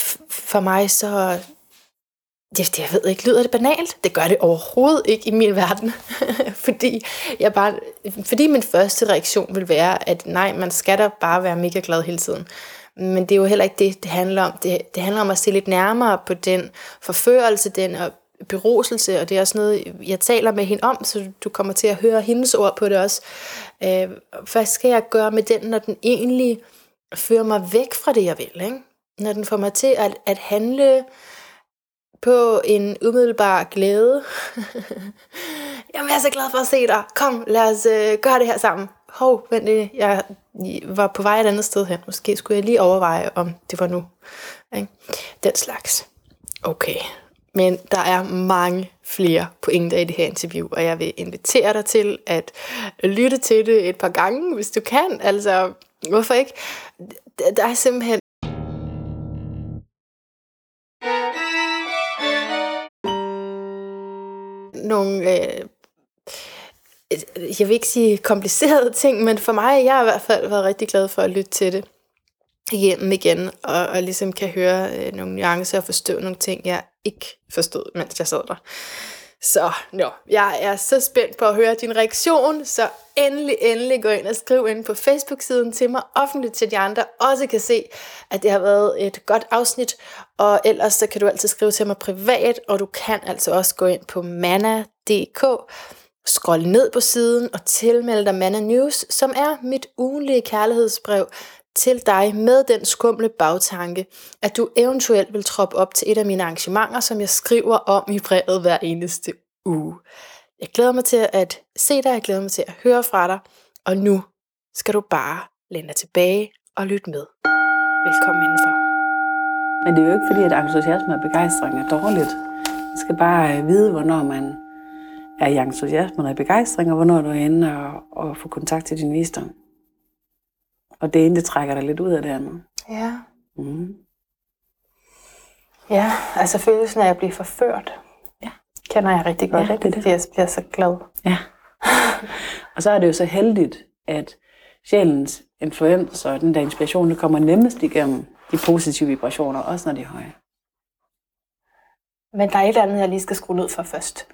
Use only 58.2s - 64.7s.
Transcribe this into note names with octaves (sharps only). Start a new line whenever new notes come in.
D1 D#2
B3 A#4 G#5 A#5
E4 A#5 E6 B6
E5 F#5 D6
A3 D4 C#5 C#6 A6 B6
D#4 D5 D#5 F#5
G3 A#5 F#7